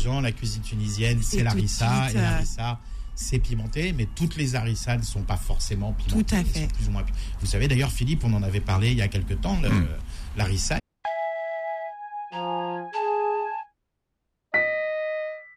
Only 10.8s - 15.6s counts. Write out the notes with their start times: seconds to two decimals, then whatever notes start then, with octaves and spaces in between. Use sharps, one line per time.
11.05 E5 G#5
12.32 F3 A#5
12.94 G#4 A5
14.54 D#5 B6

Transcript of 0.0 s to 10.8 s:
gens, la cuisine tunisienne, c'est l'arissa, et euh, l'arissa, c'est pimenté, mais toutes les harissas ne sont pas forcément pimentées. Tout à fait. plus ou moins Vous savez d'ailleurs, Philippe, on en avait parlé il y a quelques temps, le- L'arissa,